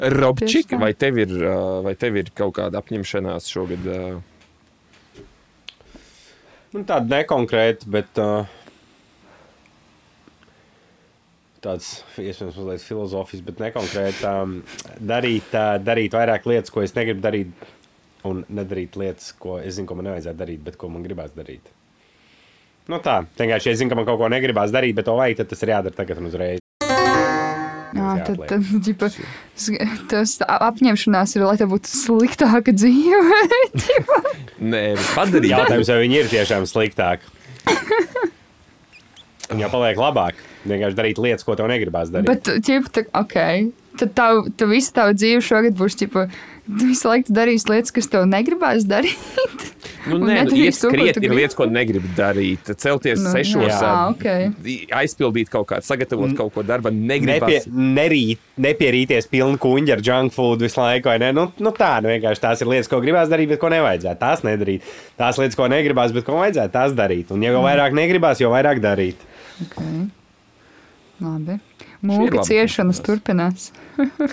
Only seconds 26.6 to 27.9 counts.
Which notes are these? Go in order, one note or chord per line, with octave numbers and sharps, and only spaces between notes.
D4
C4
F#4
C4
D#3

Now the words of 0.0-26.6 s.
Robčik, vai tev ir, vai tev ir kaut kāda apņemšanās šogad? ā, Nu, tāda nekonkrēta, bet uh, tāds iespējams mazliet filozofisks, bet nekonkrēti. Um, darīt, uh, darīt vairāk lietas, ko es negribu darīt, un nedarīt lietas, ko es zinu, ko man nevajadzētu darīt, bet ko man gribās darīt. Nu tā, vienkārši, ja es zinu, ka man kaut ko negribās darīt, bet to vajag, tad tas ir jādara tagad un uzreiz.